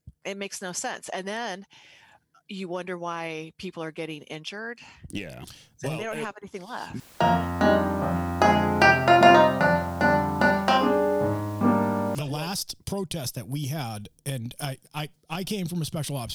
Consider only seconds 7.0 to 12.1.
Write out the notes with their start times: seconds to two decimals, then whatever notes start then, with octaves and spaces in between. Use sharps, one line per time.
7.20 F2 A#3
7.61 D#3 G3 G#3 D4 G4
8.02 F2
8.41 D3 F3 G#3 G#4
8.81 C3 G4
9.08 F4
9.21 G3 C4 F4 G4
9.34 D#4
9.60 F2 D4
10.01 D3 G3 D4
10.41 G3 D4
10.68 C4
10.81 D4 G#4
11.21 G#2
11.61 G3 A#3 D4